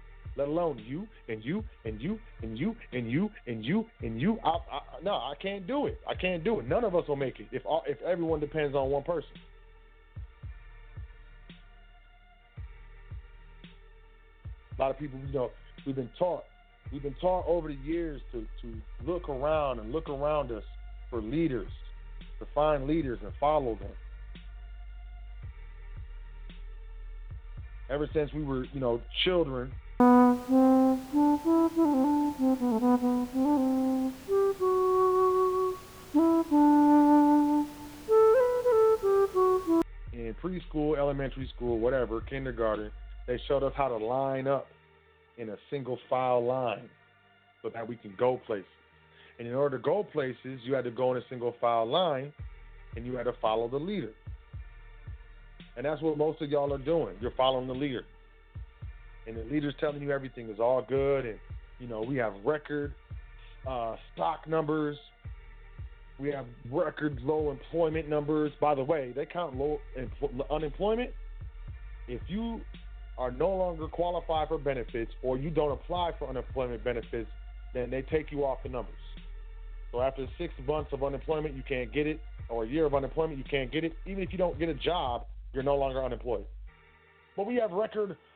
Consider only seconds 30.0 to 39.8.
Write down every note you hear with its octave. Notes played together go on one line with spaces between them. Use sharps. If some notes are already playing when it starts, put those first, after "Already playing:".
Already playing: B3
C4
D4
E4
E4
D4
C4
D4
C4
B3
A3
B3
B3
C4
D4
C4
G4
F#4
D4
E4
D4
A4
C5
B4
B4
A4
G4
F#4
E4